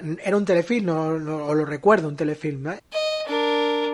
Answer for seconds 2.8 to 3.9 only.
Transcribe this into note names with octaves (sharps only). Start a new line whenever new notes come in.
D#5
D4 A#4